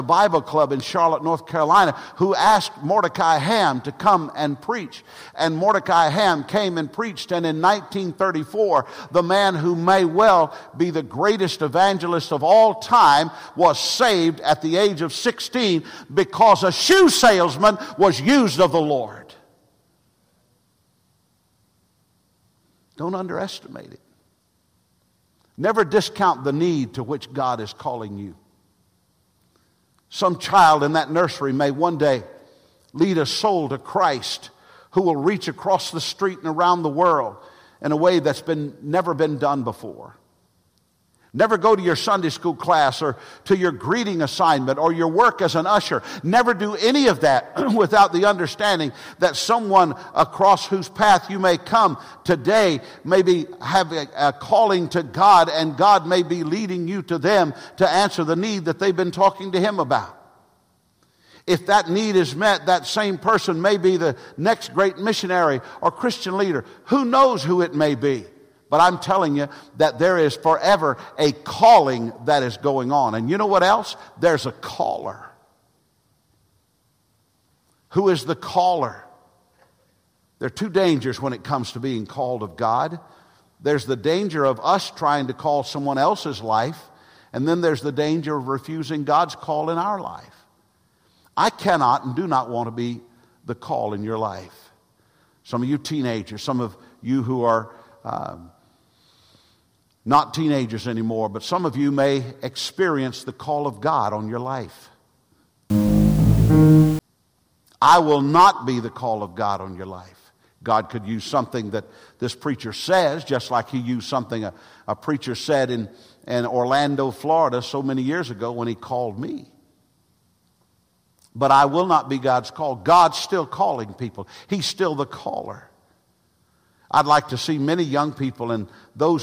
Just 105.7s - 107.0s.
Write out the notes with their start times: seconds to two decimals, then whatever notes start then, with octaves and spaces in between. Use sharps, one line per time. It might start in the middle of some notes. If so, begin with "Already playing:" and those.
Already playing: G#2
105.87 G#1
106.19 A1
106.50 D#3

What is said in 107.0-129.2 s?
I will not be the call of God on your life. God could use something that this preacher says, just like he used something a, a preacher said in, in Orlando, Florida, so many years ago when he called me. But I will not be God's call. God's still calling people, He's still the caller. I'd like to see many young people and those